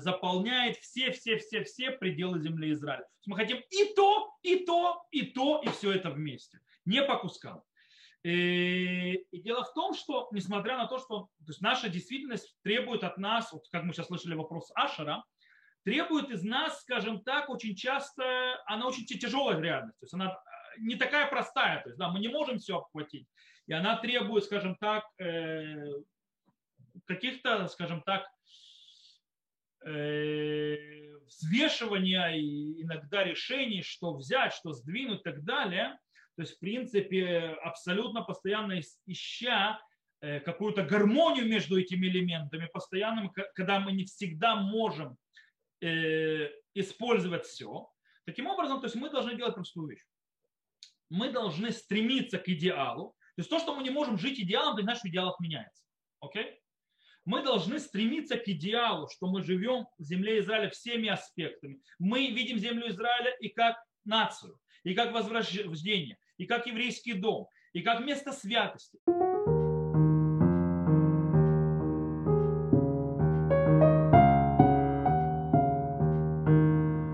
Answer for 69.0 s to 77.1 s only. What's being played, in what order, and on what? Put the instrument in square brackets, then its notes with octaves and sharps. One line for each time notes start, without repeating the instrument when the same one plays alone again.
[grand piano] F4
F#4
G#4
D#2 A#4
D#3
F2
D#3
D#2
D#3
D#2 G#4
C#3
D#2
C#5
D#3
D#5
C#2 F5
C#3 F#5
D#2 F#5
C#3 F5
D#2
D#3